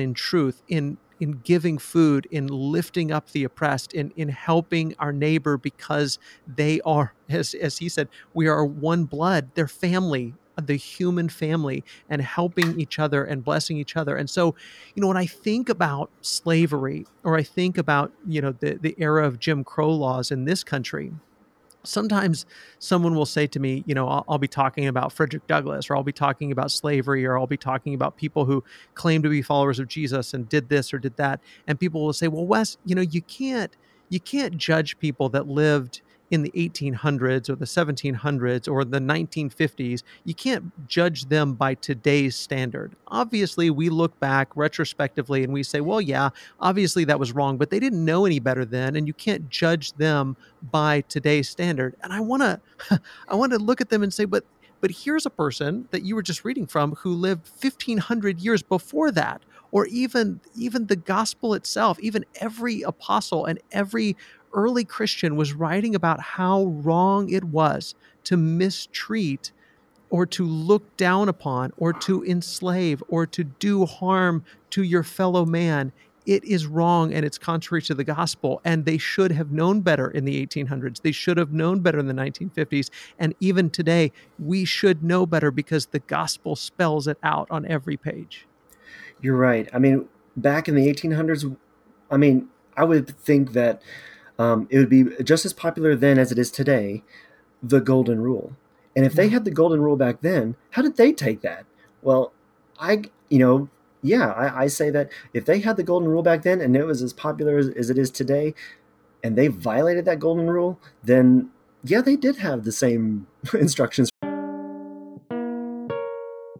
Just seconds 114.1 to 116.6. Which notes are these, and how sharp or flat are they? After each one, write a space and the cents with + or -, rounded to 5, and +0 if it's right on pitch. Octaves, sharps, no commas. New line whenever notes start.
G3 +20 D4 -35
A#3 +40 E4 +0
A#4 +0 C#5 +0